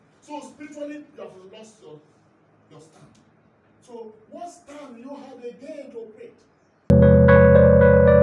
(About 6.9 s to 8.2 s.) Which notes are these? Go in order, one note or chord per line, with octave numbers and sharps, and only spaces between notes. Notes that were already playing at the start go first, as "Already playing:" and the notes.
Already playing: E2 C3 F3 G#3 B4 C#5
B4 C#5
B4 C#5
C5 D5
B4 C#5
D5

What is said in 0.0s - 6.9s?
So spiritually, you have lost your, your stand. So what stand you have again to operate?